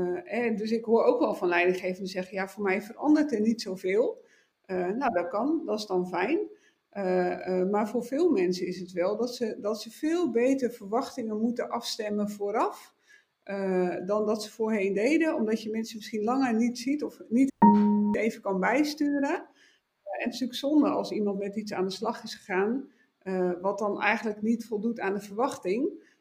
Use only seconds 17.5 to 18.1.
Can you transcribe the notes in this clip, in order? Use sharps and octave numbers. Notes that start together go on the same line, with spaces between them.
G#3 A#5